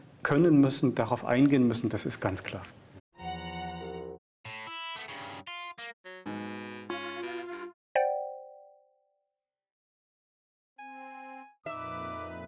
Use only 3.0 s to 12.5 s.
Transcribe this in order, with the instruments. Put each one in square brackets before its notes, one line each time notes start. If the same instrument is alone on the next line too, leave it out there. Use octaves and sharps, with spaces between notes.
[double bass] E2 F3 [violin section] F#5 A#5
[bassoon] C2
[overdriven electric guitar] A2
E4
A3 B3
G2 C#3
F4
A#3
[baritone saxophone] F#3
[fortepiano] G#2 [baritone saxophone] B2
[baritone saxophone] C#4 [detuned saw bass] F4
[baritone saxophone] B2
G2
[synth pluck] C5 D5 F#5 G5
[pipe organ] C4 [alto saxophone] G#5
[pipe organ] F2 A#2 B4 [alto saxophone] D#4 [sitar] E5 [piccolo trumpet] D6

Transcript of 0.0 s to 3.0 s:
können müssen, darauf eingehen müssen, das ist ganz klar.